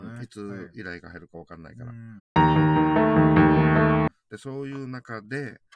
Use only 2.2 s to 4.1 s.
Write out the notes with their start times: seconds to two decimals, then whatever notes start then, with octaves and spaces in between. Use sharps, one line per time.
2.36 D#2 A#5
2.56 D#2
2.76 D#3
2.96 A3
3.16 D#2
3.36 D#2
3.56 D#3
3.76 A3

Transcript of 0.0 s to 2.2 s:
うん、いつ依頼が入るかわかんないから、はい、